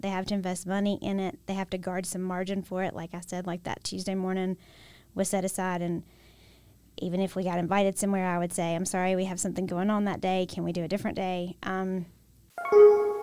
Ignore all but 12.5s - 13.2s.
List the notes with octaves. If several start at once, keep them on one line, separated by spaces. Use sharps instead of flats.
F5
C#6
G#4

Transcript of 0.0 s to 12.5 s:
They have to invest money in it. They have to guard some margin for it. Like I said, like that Tuesday morning was set aside and even if we got invited somewhere, I would say, I'm sorry, we have something going on that day. Can we do a different day? Um,